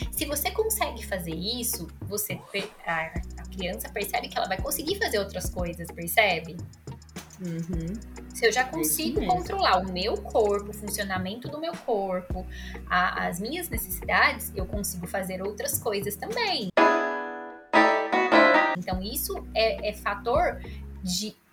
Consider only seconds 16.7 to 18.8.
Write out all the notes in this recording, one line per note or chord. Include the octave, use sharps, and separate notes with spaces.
B3 D4 E4 G#4
D#4 E4 G4 A4 D5
B3 F#4
F3 D4 E4 A4 E5
D#4 G4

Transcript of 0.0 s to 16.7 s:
Se você consegue fazer isso, você a, a criança percebe que ela vai conseguir fazer outras coisas, percebe? Uhum. Se eu já consigo controlar o meu corpo, o funcionamento do meu corpo, a, as minhas necessidades, eu consigo fazer outras coisas também.